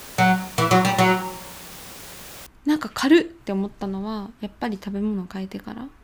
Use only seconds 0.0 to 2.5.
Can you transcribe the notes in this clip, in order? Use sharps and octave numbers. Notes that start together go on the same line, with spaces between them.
F#3
E3
F#3
G3
F#3